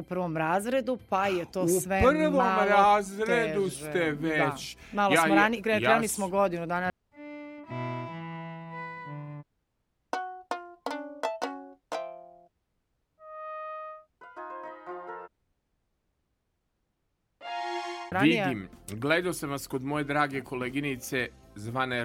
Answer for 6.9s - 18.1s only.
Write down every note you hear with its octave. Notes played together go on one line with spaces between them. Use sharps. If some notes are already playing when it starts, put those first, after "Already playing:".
D4
B2 E4
E3
B4
D3
F#4
F4
C#4 D4
E5 A5
C#4 F#4
F3 E5 G5
D#5
B4 F5
D#4 F4 D#5 G#5
C5
D#4 D#5 B5
F3 F4 F5
A4 A#4
F4 F5 G#5 A#5 C6 C#6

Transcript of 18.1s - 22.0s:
ranije. Vidim, gledao sam vas kod moje drage koleginice zvane